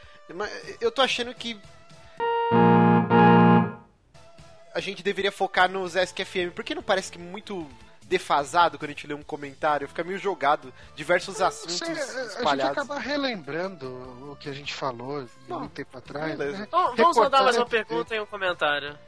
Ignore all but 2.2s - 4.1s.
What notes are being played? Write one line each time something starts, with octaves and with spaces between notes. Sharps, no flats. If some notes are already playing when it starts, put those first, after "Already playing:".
Already playing: A#4
A#2 F3 G#3
A#2 F3 G#3 A#4
G#4
A#4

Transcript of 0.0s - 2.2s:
Mas eu tô achando que